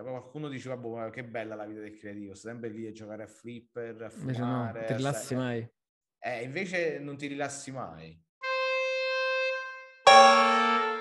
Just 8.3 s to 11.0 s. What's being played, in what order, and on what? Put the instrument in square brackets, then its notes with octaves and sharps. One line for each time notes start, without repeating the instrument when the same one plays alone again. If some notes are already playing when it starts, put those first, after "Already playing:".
[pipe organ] C5
[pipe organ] A#3 A4 [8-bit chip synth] C#5 G5 C#6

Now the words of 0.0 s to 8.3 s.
Poi qualcuno diceva, boh, che bella la vita del creativo, sempre lì a giocare a flipper, a fumare. No, rilassi mai. Eh, invece non ti rilassi mai.